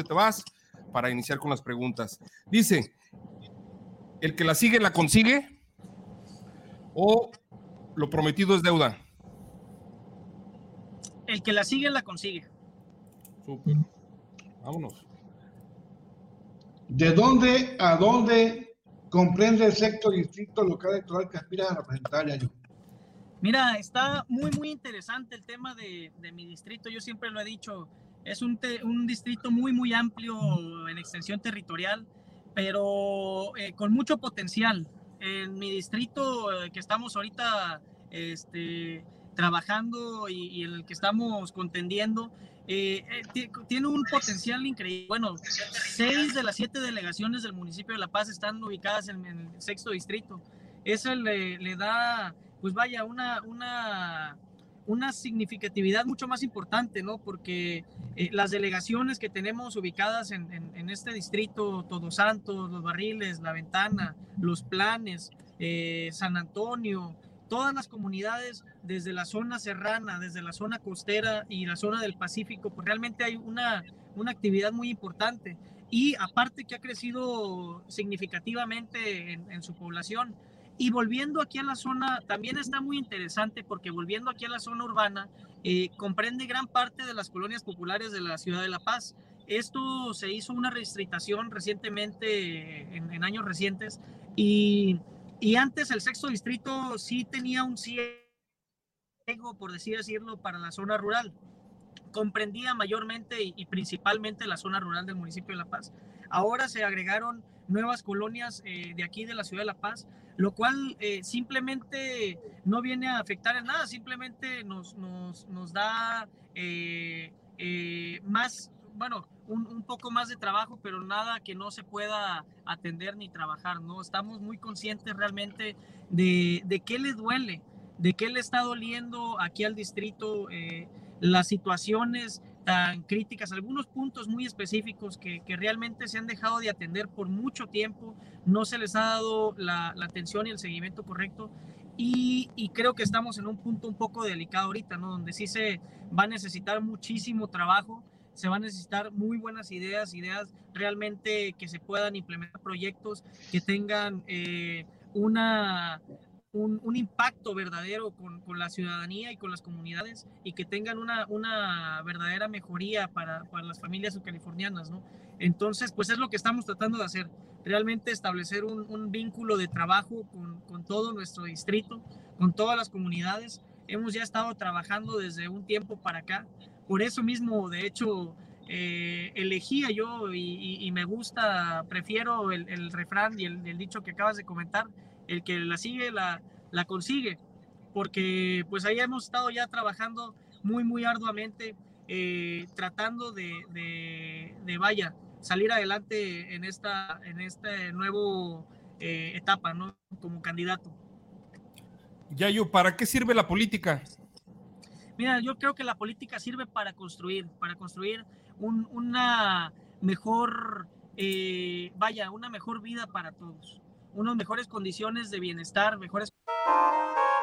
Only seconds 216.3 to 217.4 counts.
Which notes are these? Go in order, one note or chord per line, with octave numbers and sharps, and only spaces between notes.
A#4 E5
D4 D#4 F4 C5
D#4 C5
A#4 C5 C#5 G#5